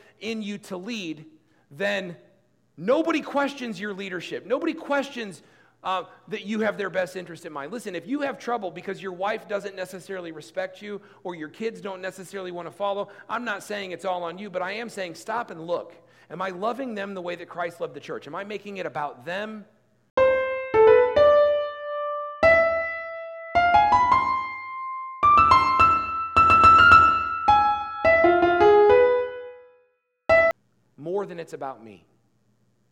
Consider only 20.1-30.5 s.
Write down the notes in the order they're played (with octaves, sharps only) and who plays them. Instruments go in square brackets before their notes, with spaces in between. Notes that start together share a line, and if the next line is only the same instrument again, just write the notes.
[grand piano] C5
A4
B4
D5
E5
F5
G#5
B5
C6
D6
E6
C6
E6
E6
E6
E6
F6
E6
G#5
E5
F4
F4
G#4
B4
E5